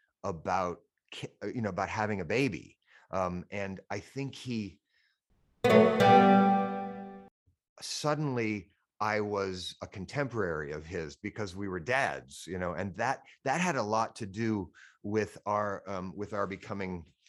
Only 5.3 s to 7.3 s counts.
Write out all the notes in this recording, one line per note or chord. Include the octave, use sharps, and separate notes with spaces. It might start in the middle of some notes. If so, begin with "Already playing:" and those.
B3
F#3 A3
G3 B3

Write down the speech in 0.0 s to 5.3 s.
about uh, you know about having a baby, um, and I think he